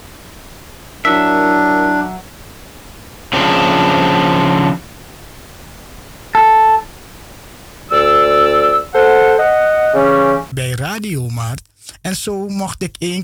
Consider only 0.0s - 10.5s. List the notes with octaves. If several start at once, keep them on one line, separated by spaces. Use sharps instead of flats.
F#3 D4 E4 A#4 E5
C#3 F3 C4 D4
A4
D2 D5 E6
A4 C5 F#5
D#5 F#5
C#3 E3 G3 C#4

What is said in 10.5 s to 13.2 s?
bij Radio Maart. En zo mocht ik één